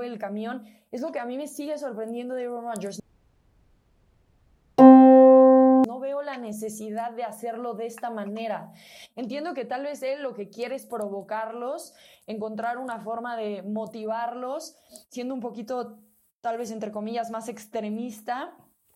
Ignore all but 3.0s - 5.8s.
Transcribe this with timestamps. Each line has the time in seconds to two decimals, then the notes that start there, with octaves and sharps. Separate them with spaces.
4.78 C4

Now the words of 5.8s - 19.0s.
No veo la necesidad de hacerlo de esta manera. Entiendo que tal vez él lo que quiere es provocarlos, encontrar una forma de motivarlos, siendo un poquito tal vez entre comillas más extremista,